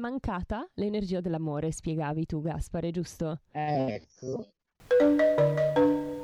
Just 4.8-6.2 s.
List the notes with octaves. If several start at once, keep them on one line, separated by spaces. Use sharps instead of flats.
B4
D4 D5
D#5
D3 D5
D#5
D4 B4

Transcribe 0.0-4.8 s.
mancata l'energia dell'amore, spiegavi tu Gaspare, giusto? Ecco.